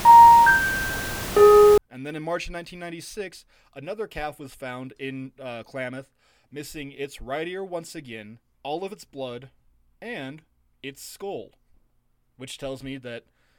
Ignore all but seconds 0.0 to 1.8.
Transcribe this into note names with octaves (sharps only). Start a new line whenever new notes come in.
A#5
G6
G#4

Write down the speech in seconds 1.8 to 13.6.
And then in March of 1996, another calf was found in uh, Klamath, missing its right ear once again, all of its blood, and its skull, which tells me that